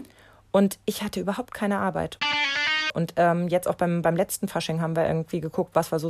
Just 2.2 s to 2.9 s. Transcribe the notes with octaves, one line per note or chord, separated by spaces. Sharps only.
D4
D4
C#4
D4
D#4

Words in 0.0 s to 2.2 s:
Und ich hatte überhaupt keine Arbeit.